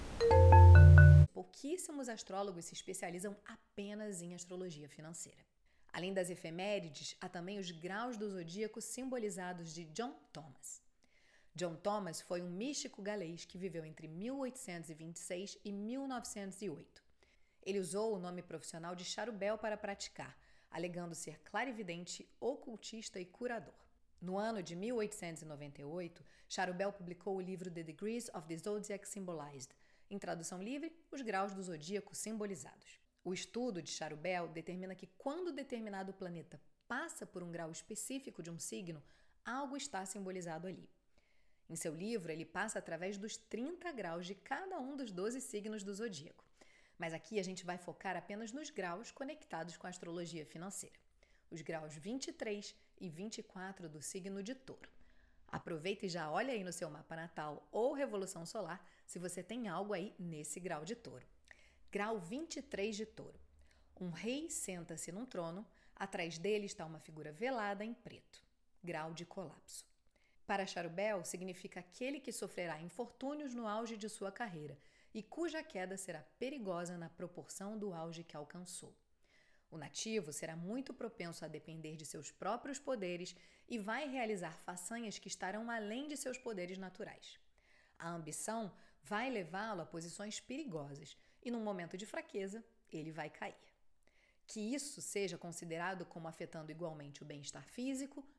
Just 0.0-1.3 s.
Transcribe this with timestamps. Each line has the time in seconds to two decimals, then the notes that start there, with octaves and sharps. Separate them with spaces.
0.21 A#4
0.31 F2 C5
0.53 F2
0.75 D3
0.98 D3